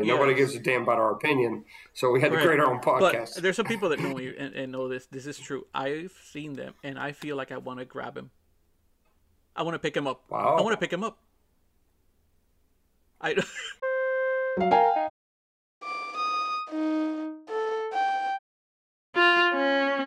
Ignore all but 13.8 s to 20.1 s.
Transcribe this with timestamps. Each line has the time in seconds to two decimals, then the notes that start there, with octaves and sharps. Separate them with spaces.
13.83 C5
14.57 F#3 F5
14.71 A#4 F5 G5 G#5
14.96 D#4
15.83 D6
16.17 D#6
16.70 D#4
17.49 A4
17.93 G5
19.16 F4
19.54 C#4